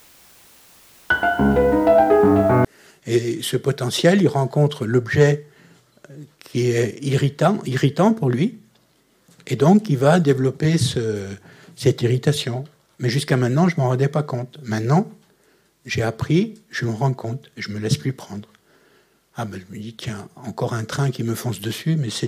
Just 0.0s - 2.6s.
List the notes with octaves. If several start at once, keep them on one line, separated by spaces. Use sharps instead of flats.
F#6
F5
C#2
B4
D#4
E5
G5
G#4
G2
E5
B2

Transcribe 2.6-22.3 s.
Et ce potentiel, il rencontre l'objet qui est irritant, irritant pour lui, et donc il va développer cette irritation. Mais jusqu'à maintenant, je ne m'en rendais pas compte. Maintenant, j'ai appris, je me rends compte, je me laisse plus prendre. Ah ben je me dis, tiens, encore un train qui me fonce dessus, mais c'est